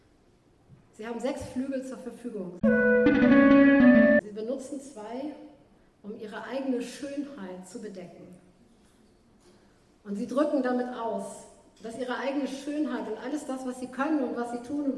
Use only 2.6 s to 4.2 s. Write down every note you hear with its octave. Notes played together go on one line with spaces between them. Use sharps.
A3 B4 C#5
D4
C#4
B3 D5
C#4 C#5
C#4
B3 D5
A3